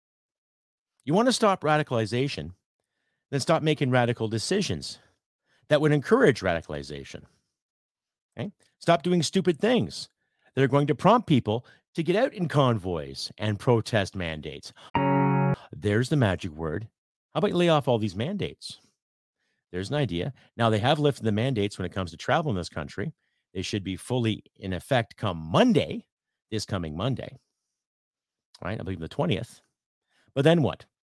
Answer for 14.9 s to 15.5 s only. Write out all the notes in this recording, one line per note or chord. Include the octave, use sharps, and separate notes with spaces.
C#3 F#3 C#4 A#5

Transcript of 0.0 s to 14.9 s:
You want to stop radicalization, then stop making radical decisions that would encourage radicalization. Okay? Stop doing stupid things that are going to prompt people to get out in convoys and protest mandates.